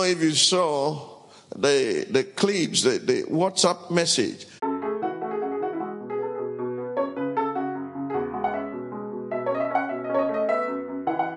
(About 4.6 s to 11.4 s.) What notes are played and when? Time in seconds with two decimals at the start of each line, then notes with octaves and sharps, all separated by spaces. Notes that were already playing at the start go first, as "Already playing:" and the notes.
4.62 F#2 A4
4.82 A3 G#4
5.02 E3 F#4
5.21 A3 F#4
5.31 G#4
5.41 F#2 F#4
5.52 G#4
5.61 E3 F#4
5.73 E4
5.80 G#3 F#4
6.00 B2
6.10 G#4
6.18 B3 A4
6.35 B2 G#4
6.58 B2
6.78 B3
6.97 F#2 C#5
7.16 C#3 B4
7.37 C#3 A4
7.55 C#3 F#4
7.75 F#2
7.95 C#3
8.10 G#4
8.14 E2 F#4
8.33 G#3 F#4
8.44 F#5
8.53 C#4 E5
8.72 B2
8.92 G#3
9.12 B2
9.31 B2 E5
9.46 C#5
9.51 C#4 D#5
9.60 E5
9.70 C#4 F#5
9.89 B2 E5
10.04 D#5
10.09 C#4
10.14 C#5
10.19 D#5
10.29 A3
10.34 D#5
10.49 B3 E5
10.67 F#2
10.88 F#2
11.07 E3 F#5
11.19 F#5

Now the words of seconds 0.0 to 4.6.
if you saw the, the clips, the, the WhatsApp message